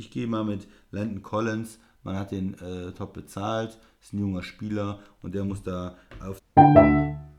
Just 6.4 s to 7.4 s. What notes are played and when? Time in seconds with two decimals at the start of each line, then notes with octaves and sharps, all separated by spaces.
6.57 D3 G5
6.75 D2 E5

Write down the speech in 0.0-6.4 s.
Ich gehe mal mit Landon Collins. Man hat den äh, top bezahlt, ist ein junger Spieler und der muss da auf